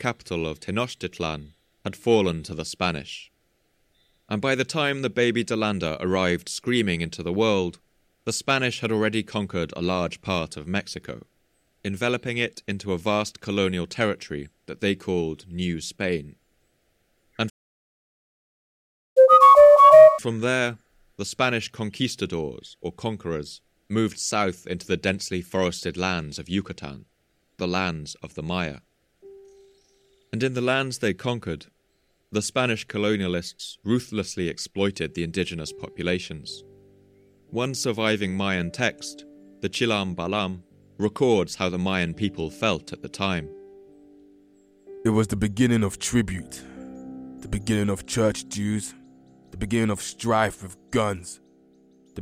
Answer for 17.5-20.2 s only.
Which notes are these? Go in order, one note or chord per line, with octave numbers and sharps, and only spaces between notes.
C5
D#6
C#6
D5
C#6
D#5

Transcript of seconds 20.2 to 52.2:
from there, the Spanish conquistadors, or conquerors, moved south into the densely forested lands of Yucatan, the lands of the Maya. And in the lands they conquered, the Spanish colonialists ruthlessly exploited the indigenous populations. One surviving Mayan text, the Chilam Balam, records how the Mayan people felt at the time. It was the beginning of tribute, the beginning of church dues, the beginning of strife with guns, the